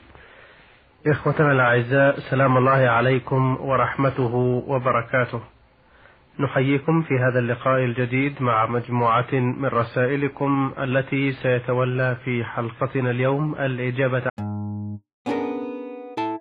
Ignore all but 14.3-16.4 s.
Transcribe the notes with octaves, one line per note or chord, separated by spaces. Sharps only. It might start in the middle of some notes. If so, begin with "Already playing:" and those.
G#2
B3 C#4 D4 G4 G#4 A#4
E4 A4 A5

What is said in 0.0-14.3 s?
إخوتنا الأعزاء سلام الله عليكم ورحمته وبركاته. نحييكم في هذا اللقاء الجديد مع مجموعة من رسائلكم التي سيتولى في حلقتنا اليوم الإجابة